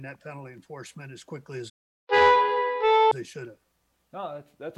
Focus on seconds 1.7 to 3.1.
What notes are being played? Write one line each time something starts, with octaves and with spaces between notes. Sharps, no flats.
G#4 B4
A4